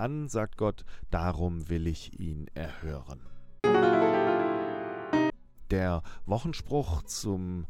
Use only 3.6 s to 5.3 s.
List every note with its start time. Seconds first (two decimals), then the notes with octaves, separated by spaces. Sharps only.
3.64 A#2 F#3 G#4
3.74 F#4
3.83 F4
3.93 E4
4.02 A4
4.13 G4
4.27 F4
4.39 E4
5.13 C3 D#4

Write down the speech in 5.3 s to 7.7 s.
Der Wochenspruch zum